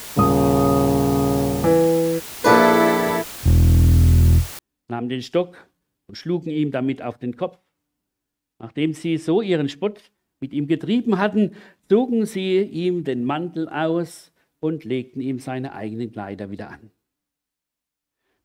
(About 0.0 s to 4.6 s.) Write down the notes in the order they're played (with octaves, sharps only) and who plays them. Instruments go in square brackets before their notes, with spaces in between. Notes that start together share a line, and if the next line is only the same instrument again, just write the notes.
[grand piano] D#1 D#6 [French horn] C#3
[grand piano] E3
[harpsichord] A#1 D4 B4 [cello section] E4 A4
[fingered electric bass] E1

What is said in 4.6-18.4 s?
nahmen den Stock und schlugen ihm damit auf den Kopf. Nachdem sie so ihren Spott mit ihm getrieben hatten, zogen sie ihm den Mantel aus und legten ihm seine eigenen Kleider wieder an.